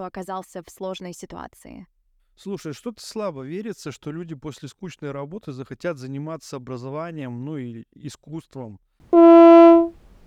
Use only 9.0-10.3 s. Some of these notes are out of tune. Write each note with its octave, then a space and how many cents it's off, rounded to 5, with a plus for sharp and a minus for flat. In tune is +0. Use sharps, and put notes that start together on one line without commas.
E4 +30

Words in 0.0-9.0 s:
оказался в сложной ситуации. Слушай, что-то слабо верится, что люди после скучной работы захотят заниматься образованием, ну и искусством.